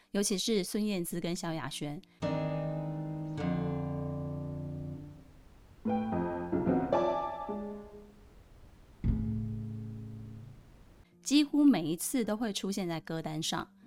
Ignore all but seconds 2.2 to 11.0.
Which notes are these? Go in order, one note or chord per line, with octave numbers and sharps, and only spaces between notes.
D#3 E3 G#3 C4 D4 D#4
F2 D3
A2 B4 G5
F2 D#5
B1 C#3
B1 E3 C4 C#4 F#4 D#5
C#5 D5 E5 G#5 A5 D6
G#3
A2 C#3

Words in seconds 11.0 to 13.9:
几乎每一次都会出现在歌单上。